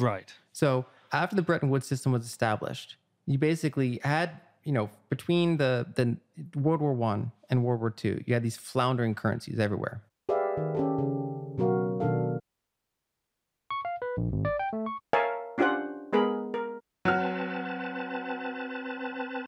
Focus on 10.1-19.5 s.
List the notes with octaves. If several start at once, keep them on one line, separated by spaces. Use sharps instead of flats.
G4 G#4 B4 D5 E5 F5
D#3
C#4 G4 A4
C#3
B2 F#3 F#4 A#4 F5
B2 D#3 D4 A4 F5
C#6
F5
B4
A#1
G#1
D5
G5
A3
C#6
A#4 C#5 E5 F5 G#5 A5
C#4 D4 F4 G4 C5 F#5
G#3 B3 G#4 A#4 B5
A#4
F#3 C4 B4 A5 F6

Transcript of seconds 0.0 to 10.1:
Right. So after the Bretton Woods system was established, you basically had, you know, between the, the World War One and World War Two, you had these floundering currencies everywhere.